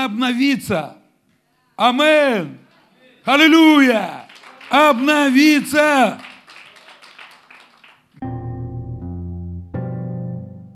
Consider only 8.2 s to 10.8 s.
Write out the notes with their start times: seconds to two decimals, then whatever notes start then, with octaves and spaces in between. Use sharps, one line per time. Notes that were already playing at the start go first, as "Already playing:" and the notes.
8.22 E1 A#2 C4
9.02 F2
9.74 G2 B2 F3 G3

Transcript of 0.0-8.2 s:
обновиться. Амен. Аллилуйя. Обновиться. В